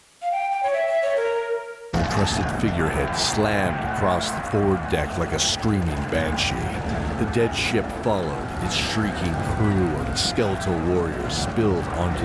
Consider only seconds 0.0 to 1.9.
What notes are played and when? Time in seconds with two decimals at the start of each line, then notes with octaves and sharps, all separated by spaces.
0.22 F5
0.31 G5
0.52 G5
0.63 C#5
0.73 E5
0.87 E5
1.02 C#5
1.16 A#4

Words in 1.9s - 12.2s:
rotten encrusted figurehead slammed across the forward deck like a screaming banshee. The dead ship followed, its shrieking crew of skeletal warriors spilled onto